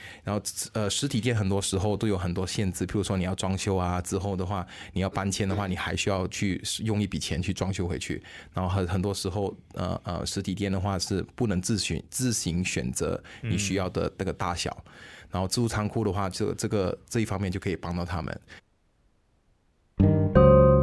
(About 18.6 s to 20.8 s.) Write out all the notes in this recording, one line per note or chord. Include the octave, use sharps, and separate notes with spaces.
G2 D#3
C#2 F#3 C5 D#6